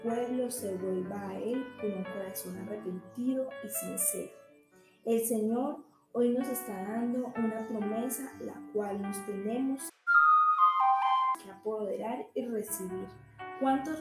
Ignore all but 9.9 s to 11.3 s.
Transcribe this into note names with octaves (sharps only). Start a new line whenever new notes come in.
F6
D#6
D#6
C6
G5
C6